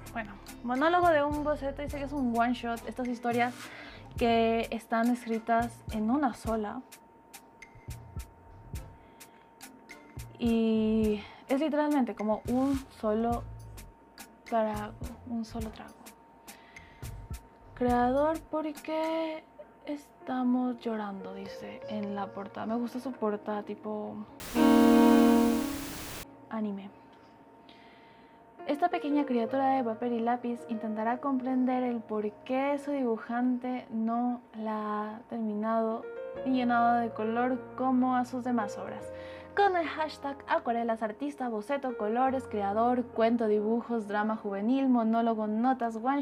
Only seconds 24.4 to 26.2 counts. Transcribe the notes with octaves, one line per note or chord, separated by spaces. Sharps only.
A#3 C#4 D#4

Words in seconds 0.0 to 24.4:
Bueno, monólogo de un boceto dice que es un one shot. Estas historias que están escritas en una sola. Y es literalmente como un solo un solo trago. Creador, ¿por qué estamos llorando? Dice en la portada. Me gusta su portada tipo